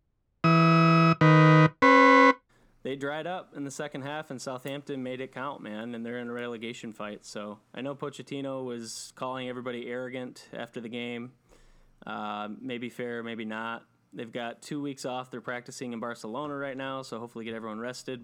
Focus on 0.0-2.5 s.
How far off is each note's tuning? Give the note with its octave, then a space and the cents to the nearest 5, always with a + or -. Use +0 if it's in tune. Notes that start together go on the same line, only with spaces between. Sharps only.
E3 +0 D#6 +40
D#3 +0 B4 +10
C#4 -40 B4 +15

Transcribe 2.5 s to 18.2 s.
they dried up in the second half, and Southampton made it count, man. And they're in a relegation fight. So I know Pochettino was calling everybody arrogant after the game. Uh, maybe fair, maybe not. They've got two weeks off. They're practicing in Barcelona right now, so hopefully get everyone rested.